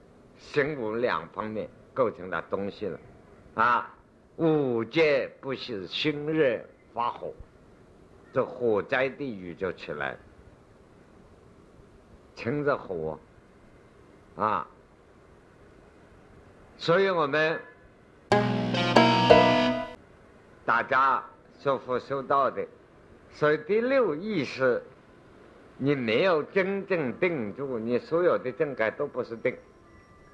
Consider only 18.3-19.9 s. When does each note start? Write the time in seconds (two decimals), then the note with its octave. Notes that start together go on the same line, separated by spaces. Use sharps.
18.32 B1 G#3
18.74 C5 F5
18.96 A#3 B3 E4 A#5
19.30 D#4 B4 E5 F5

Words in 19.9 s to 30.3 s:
大家修佛修道的。所以第六意识，你没有真正定住，你所有的正改都不是定。